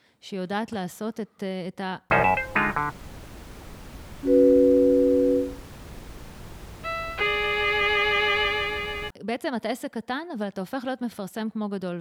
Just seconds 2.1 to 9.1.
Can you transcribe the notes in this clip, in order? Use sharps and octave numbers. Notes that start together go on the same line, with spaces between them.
C2 F#2 F3 C#4 D#4 C5
F#2 E5
C5
D3 G#3 D#4 F4
D3
C#4 F#4 B4
E5
G#4 D5